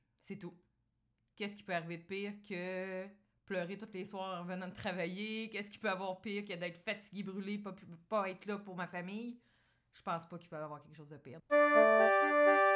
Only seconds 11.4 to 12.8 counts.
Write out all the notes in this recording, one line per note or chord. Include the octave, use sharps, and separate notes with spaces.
D4 D5
A3
G4
D4
G4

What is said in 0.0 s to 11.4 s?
C'est tout. Qu'est-ce qui peut arriver de pire que pleurer tous les soirs en venant de travailler? Qu'est-ce qui peut avoir pire que d'être fatigué, brûlé, pas, pas être là pour ma famille? Je pense pas qu'il peut y avoir quelque chose de pire.